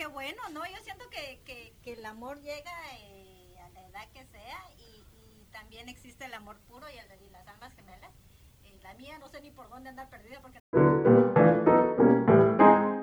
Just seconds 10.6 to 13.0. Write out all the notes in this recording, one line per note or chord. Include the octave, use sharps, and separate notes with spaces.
D3 F#3 B3 E4
A#2 G3 B3
E3 A3 D4 F4
F#3 B3 D#4 F#4 A4
B2 G3 A#3 C#4
A2 E3 G3
G#3 C4 D#4 G#4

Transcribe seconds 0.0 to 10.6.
qué bueno, ¿no? Yo siento que, que, que el amor llega eh, a la edad que sea y, y también existe el amor puro y, el, y las almas gemelas. Eh, la mía no sé ni por dónde anda perdida porque